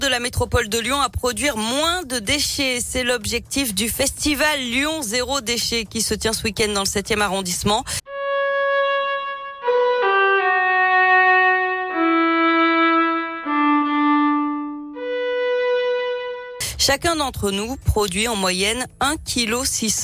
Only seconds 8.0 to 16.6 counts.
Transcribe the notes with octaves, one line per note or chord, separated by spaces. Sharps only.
C#5
B4
G4
F#4
E4
D4
D4
B4